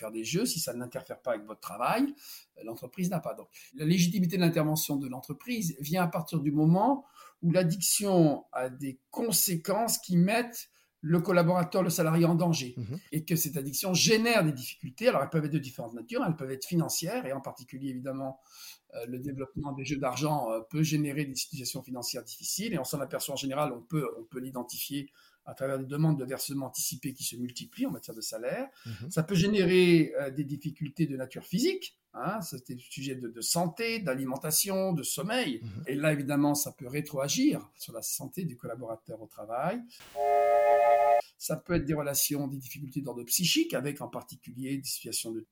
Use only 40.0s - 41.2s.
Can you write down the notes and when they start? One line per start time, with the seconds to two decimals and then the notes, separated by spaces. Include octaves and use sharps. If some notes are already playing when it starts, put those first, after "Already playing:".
40.15 G#4 D5 F5 G#5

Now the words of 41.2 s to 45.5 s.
Ça peut être des relations, des difficultés d'ordre psychique, avec en particulier des situations de